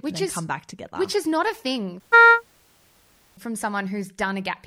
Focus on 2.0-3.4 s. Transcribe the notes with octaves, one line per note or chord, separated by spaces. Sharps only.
A#4